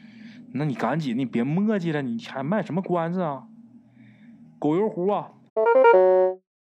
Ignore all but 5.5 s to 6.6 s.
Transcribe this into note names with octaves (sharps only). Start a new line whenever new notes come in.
A3
A#4
C4
A#4
F#3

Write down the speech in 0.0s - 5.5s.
那你赶紧，你别磨叽了，你还卖什么关子啊？狗油壶啊，